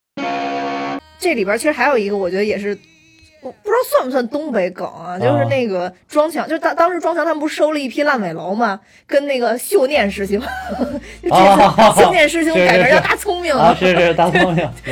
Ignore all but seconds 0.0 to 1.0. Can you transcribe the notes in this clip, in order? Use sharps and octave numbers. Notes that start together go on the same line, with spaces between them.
C#4 F4